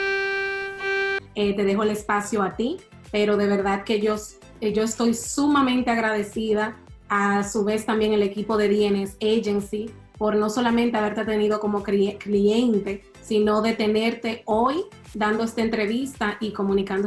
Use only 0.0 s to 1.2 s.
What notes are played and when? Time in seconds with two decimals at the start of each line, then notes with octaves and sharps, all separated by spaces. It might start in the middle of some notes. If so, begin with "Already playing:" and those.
Already playing: G4
0.79 G4